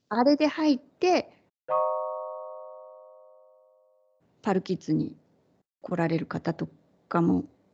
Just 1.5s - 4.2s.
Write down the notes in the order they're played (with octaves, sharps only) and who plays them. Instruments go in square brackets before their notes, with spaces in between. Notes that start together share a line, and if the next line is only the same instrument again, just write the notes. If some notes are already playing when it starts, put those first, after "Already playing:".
[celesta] C5 D#5 F#5 A#5 C#6 D#6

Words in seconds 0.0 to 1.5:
あれで入って、